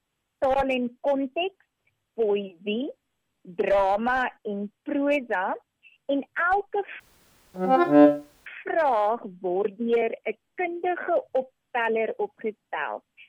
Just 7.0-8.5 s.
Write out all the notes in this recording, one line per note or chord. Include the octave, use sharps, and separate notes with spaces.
F#3
C4
F4
D3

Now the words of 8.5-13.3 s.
vraag word deur 'n kundige opsteller opgestel.